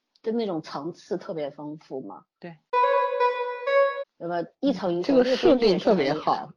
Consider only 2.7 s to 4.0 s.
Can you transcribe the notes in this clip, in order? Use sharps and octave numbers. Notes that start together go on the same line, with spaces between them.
B4
C#5
B4
B4
C#5